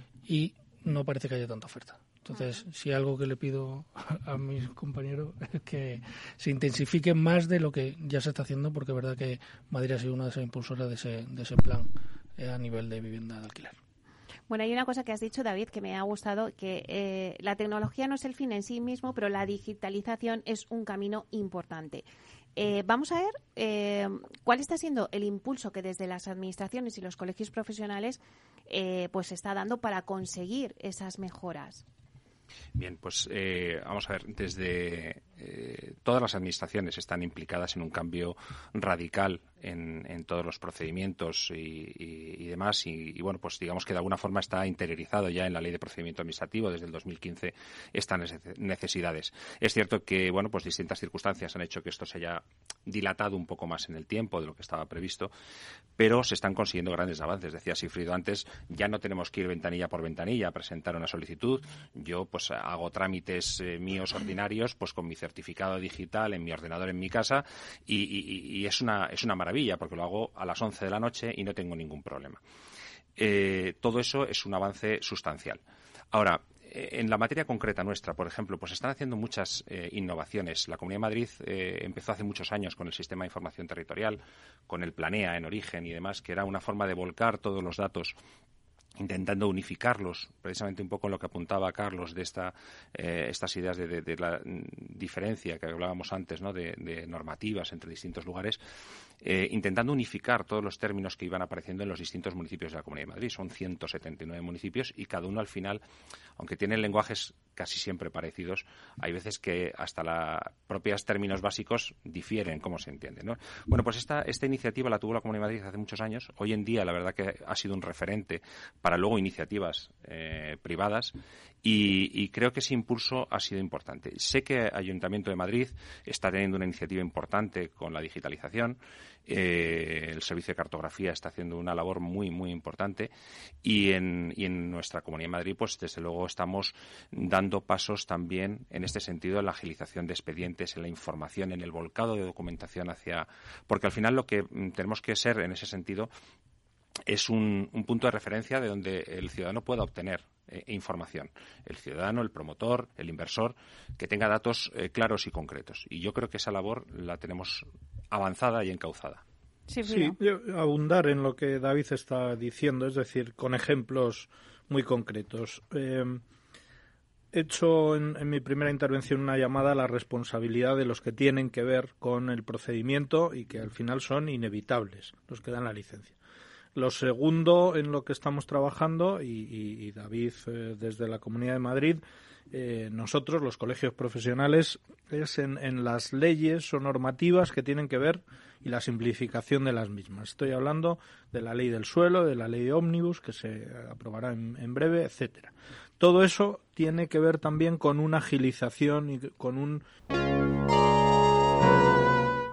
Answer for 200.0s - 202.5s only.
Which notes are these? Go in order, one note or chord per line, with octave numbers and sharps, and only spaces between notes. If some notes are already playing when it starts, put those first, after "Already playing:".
C#2 C#4 F4
G#4 D5 A#5 C6
C3 F#3 A#3 B4